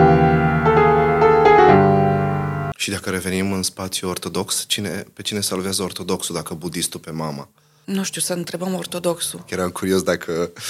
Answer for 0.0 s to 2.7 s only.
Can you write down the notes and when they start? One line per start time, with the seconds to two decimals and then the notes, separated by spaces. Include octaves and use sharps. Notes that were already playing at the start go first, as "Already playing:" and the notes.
Already playing: D#2 C#3 E3 G4
0.65 A4
0.77 G#4
1.21 A4
1.45 G#4
1.58 F#4
1.67 G2 D3 G4